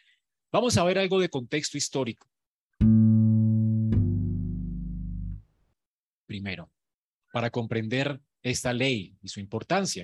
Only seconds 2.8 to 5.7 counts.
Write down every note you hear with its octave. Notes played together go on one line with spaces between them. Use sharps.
A2
G1 F3